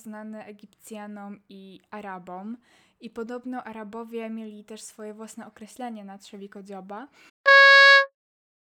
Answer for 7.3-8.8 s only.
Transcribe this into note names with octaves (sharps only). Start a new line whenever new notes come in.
C#5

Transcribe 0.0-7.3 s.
znany Egipcjanom i Arabom. I podobno Arabowie mieli też swoje własne określenie na trzewikodzioba.